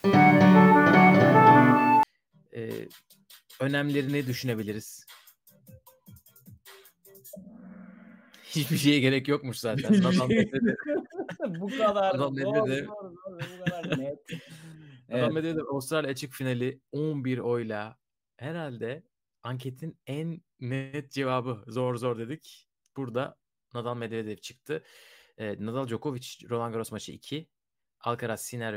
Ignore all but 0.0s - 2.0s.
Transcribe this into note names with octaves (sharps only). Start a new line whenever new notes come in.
G3
D3 F#3 F#5
D5
D3 F#3
A4
D4
E3
D3 F#3 F#5
F#3 D5
C3 E3
A4
B2 D3
D4
A5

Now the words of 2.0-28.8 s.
Ee, önemlerini düşünebiliriz. Hiçbir şeye gerek yokmuş zaten. Adam bu kadar. Adam Medvedev. Bu kadar net. Evet. Adam Medvedev Avustralya açık finali 11 oyla herhalde anketin en net cevabı zor zor dedik. Burada Nadal Medvedev çıktı. E, Nadal Djokovic Roland Garros maçı 2. Alcaraz Sinner